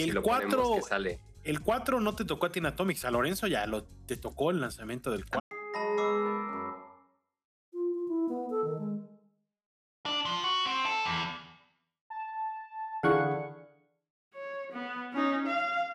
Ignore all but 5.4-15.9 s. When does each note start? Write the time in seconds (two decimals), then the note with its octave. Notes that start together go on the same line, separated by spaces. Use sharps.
5.51 G#4 C7
5.74 F#3 G#3 A5 B5 A#6
5.98 G#3 B3 D6 E6 C7
6.22 A#4 A5
6.49 F#2 C#4
7.73 F4
7.94 F4
8.08 E4
8.29 B3
8.50 A4
8.64 D#3
8.78 G#3
10.06 D4
10.25 F3
10.44 F#4
10.66 C4
10.86 A4
11.05 E2
12.10 A5
13.03 D3 E3 E4 G#4 D5 F5 F#5 C#6
14.34 C#5
14.72 B3
15.13 C#4 D#4
15.47 F5